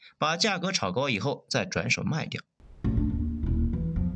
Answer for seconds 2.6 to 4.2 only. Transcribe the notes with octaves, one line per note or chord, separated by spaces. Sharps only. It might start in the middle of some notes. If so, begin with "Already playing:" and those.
A1
D4
D#2
D#1 E4
E3
E2 F3